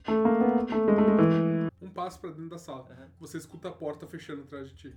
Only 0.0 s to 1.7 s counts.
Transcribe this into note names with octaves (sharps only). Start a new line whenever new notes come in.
A3
A#3
B3
A3
G#3
A3
G#3
E3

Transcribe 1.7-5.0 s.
Um passo pra dentro da sala. Aham. Você escuta a porta fechando atrás de ti.